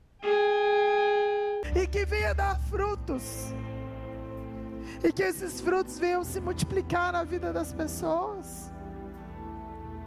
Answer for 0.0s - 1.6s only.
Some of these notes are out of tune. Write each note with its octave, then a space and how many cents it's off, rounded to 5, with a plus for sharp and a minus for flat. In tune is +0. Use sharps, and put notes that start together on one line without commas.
G#4 +0 G5 +30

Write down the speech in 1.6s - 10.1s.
e que venha dar frutos e que esses frutos venham se multiplicar na vida das pessoas.